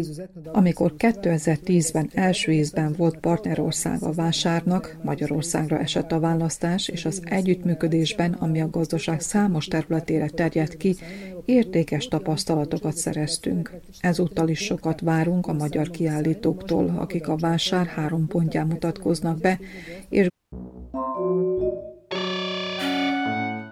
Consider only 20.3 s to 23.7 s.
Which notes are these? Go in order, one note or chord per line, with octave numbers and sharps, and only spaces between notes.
B1
C4 E5 A#5 C6
F3 F#4 D5
A1 F4 F#4 D#5
F#3 C#5 D5
C#4 F#5
A2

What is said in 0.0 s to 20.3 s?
izuzetno dobro... Amikor 2010-ben első ízben volt partnerország a vásárnak, Magyarországra esett a választás, és az együttműködésben, ami a gazdaság számos területére terjedt ki, értékes tapasztalatokat szereztünk. Ezúttal is sokat várunk a magyar kiállítóktól, akik a vásár három pontján mutatkoznak be, és